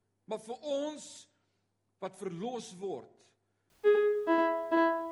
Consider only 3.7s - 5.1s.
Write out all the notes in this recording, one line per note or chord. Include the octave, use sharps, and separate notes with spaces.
G#4
E4
E4